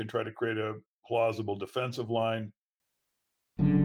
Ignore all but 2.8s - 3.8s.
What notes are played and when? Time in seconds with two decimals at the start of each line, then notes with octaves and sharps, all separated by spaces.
3.59 F#1 F#2 D3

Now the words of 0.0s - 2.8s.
and try to create a plausible defensive line?